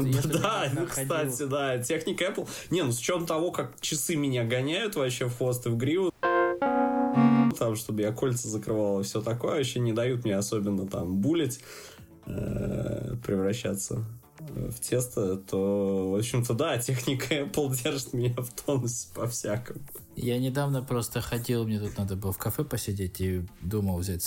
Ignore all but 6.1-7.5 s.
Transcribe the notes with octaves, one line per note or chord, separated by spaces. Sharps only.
F4 A#4 C5
B3 C#4
C#3 A#3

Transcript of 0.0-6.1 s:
Да, ну, кстати, да, техника Apple. Не, ну с учетом того, как часы меня гоняют вообще в хвост и в гриву,